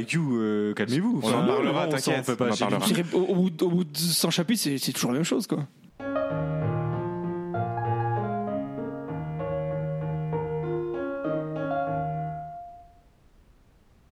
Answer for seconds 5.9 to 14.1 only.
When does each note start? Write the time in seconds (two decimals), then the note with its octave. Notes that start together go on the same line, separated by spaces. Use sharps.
6.00 C#4
6.16 D#5
6.30 D#2
6.62 A#2
6.93 F3
7.23 F3
7.54 A#2 F5
7.77 G#5
7.85 A#2
8.00 G#5
8.16 G#3
8.23 F5
8.47 C#3 D#5
8.78 A#3
9.08 D#2
9.39 D#2 C#5
9.71 D#2
10.01 D#2
10.33 D#2 A#4
10.63 F4
10.94 C#4
11.24 D#3 D#5
11.56 C#4
11.71 F5
11.87 D#2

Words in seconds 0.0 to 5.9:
IQ, euh, calmez-vous. On en parlera, t'inquiète, on en chier du parlera. tout. Je dirais, Au, au bout, au bout de 100 chapitres, c'est c'est toujours la même chose, quoi.